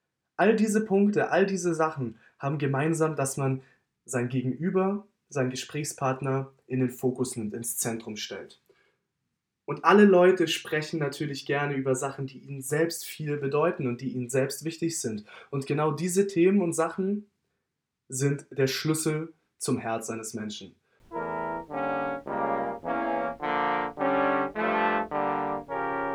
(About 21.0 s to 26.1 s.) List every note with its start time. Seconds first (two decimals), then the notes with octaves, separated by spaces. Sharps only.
21.12 E2 E3 A3 E4 A#4
21.69 D3 G3 A#3 C#4
22.26 C#2 C#3 G3 A#3
22.84 E2 E3 A#3 C#4
23.40 D3 F3 A#3
23.98 D3 G3 C#4
24.55 G2 F3 A3
25.11 D3 G3 A#3
25.69 C#3 F3 C#4 G4 A#4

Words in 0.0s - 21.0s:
All diese Punkte, all diese Sachen haben gemeinsam, dass man sein Gegenüber, sein Gesprächspartner in den Fokus nimmt, ins Zentrum stellt. Und alle Leute sprechen natürlich gerne über Sachen, die ihnen selbst viel bedeuten und die ihnen selbst wichtig sind. Und genau diese Themen und Sachen sind der Schlüssel zum Herz eines Menschen.